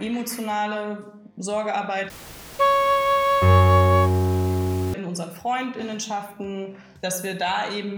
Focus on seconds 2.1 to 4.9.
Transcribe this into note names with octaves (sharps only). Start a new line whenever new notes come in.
C#5
F#2